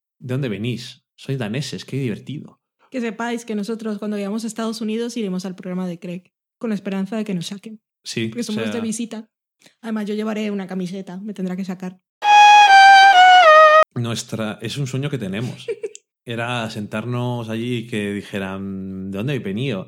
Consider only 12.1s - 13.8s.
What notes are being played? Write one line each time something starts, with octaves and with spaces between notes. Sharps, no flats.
G#5
G5
F#5
D#5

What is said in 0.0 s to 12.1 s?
¿De dónde venís? Soy daneses, qué divertido que sepáis que nosotros cuando vayamos a Estados Unidos iremos al programa de Craig con la esperanza de que nos saquen. Sí. Porque somos o sea, de visita. Además, yo llevaré una camiseta, me tendrá que sacar.